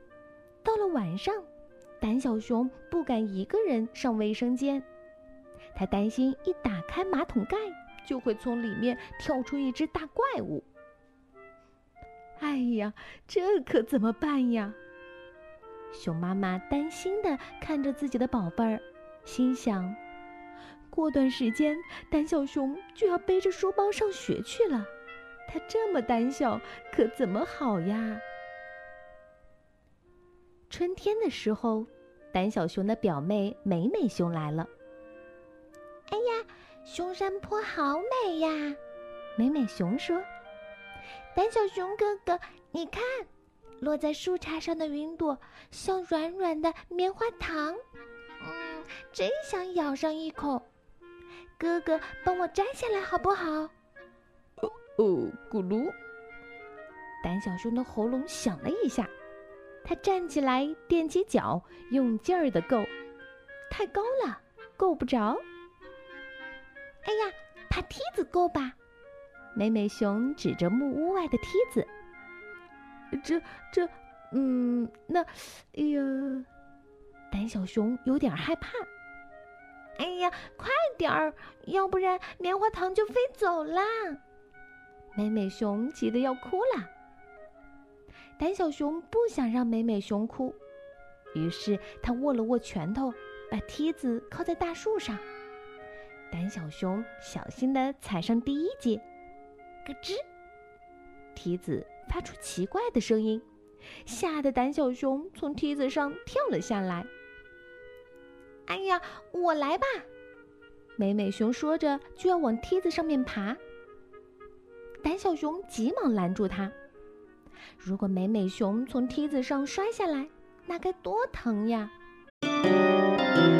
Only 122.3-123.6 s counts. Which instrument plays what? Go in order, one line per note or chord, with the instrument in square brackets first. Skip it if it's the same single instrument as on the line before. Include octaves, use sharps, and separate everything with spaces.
[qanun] D4 E5 [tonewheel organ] D6
[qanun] F#3 G5 [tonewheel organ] G3 D#5
[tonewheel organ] C4 F5 A6 [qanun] A#5
[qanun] E3 F#3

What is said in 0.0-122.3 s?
到了晚上，胆小熊不敢一个人上卫生间，他担心一打开马桶盖，就会从里面跳出一只大怪物。哎呀，这可怎么办呀？熊妈妈担心的看着自己的宝贝儿，心想：过段时间，胆小熊就要背着书包上学去了。它这么胆小，可怎么好呀？春天的时候，胆小熊的表妹美美熊来了。哎呀，熊山坡好美呀！美美熊说。胆小熊哥哥，你看，落在树杈上的云朵像软软的棉花糖，嗯，真想咬上一口。哥哥，帮我摘下来好不好？哦哦，咕噜！胆小熊的喉咙响了一下，他站起来，踮起脚，用劲儿的够，太高了，够不着。哎呀，爬梯子够吧？美美熊指着木屋外的梯子，这这，嗯，那，哎呀，胆小熊有点害怕。哎呀，快点儿，要不然棉花糖就飞走啦！美美熊急得要哭了。胆小熊不想让美美熊哭，于是他握了握拳头，把梯子靠在大树上。胆小熊小心的踩上第一阶。咯吱，梯子发出奇怪的声音，吓得胆小熊从梯子上跳了下来。哎呀，我来吧！美美熊说着就要往梯子上面爬。胆小熊急忙拦住他。如果美美熊从梯子上摔下来，那该多疼呀！